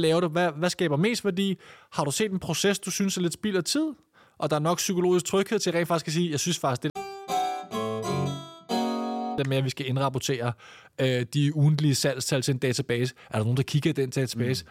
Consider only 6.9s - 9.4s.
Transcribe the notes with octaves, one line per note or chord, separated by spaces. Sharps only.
G4
C4 D4 E4 G4 F#5 G#5
A2 A3 C#5 C6
F#2 C#3 D4 F4 B5
E4
A#3 C#4 D#4 F#4 G#4